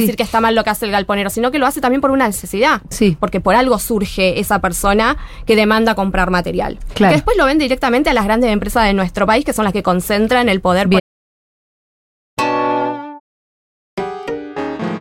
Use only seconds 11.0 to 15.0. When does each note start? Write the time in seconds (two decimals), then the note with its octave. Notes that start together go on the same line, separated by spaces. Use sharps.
12.39 B2 C#4 D4 A5
13.98 G3 G4 G#4 F#5
14.28 D4 A#4
14.56 D#2 C#4 D#4 G#4
14.79 A2 D#3 F3 G#3 A3